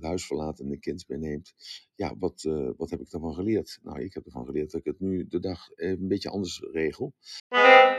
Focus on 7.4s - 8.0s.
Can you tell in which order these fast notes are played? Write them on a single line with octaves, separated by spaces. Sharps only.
B3 G#3 C4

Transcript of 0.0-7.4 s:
huis verlaat en een kind meeneemt. Ja, wat, uh, wat heb ik daarvan geleerd? Nou, ik heb ervan geleerd dat ik het nu de dag een beetje anders regel.